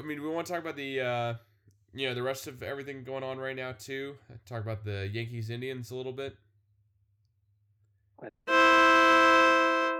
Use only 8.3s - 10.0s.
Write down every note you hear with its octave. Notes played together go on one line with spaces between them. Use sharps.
E4 C5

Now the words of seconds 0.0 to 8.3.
mean, do we want to talk about the uh, you know the rest of everything going on right now too? Talk about the Yankees Indians a little bit. I